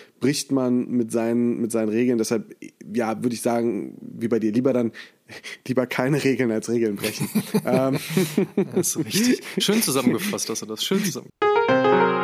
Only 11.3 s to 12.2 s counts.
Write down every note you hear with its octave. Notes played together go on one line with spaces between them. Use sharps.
G#4
A#4
C3 C5
G#4
F#3
A#4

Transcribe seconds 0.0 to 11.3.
bricht man mit seinen, mit seinen Regeln. Deshalb, ja, würde ich sagen, wie bei dir, lieber dann lieber keine Regeln als Regeln brechen. ähm. Das ist richtig. Schön zusammengefasst hast du das. Schön zusammengefasst.